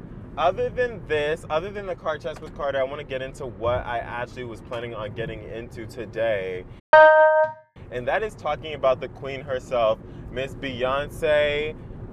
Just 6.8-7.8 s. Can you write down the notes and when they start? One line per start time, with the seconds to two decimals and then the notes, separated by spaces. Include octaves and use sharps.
6.93 D#5 A#5 G6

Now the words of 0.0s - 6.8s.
other than this, other than the car chats with Carter, I want to get into what I actually was planning on getting into today,